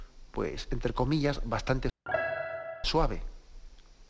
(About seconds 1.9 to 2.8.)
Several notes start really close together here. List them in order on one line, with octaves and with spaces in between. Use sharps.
F6 F#5 G#6 E5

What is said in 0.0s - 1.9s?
pues, entre comillas, bastante